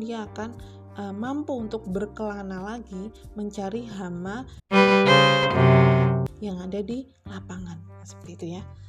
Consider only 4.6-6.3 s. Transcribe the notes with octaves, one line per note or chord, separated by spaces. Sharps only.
G3 B4
C#3 C5
F#2 C3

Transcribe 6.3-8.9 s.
yang ada di lapangan. Nah, seperti itu ya.